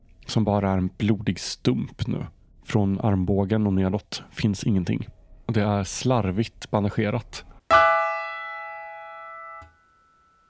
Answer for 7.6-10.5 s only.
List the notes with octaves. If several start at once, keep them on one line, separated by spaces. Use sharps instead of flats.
E5 G#5 D6 F#6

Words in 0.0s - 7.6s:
Som bara är en blodig stump nu. Från armbågen och nedåt finns ingenting. Och det är slarvigt bandagerat.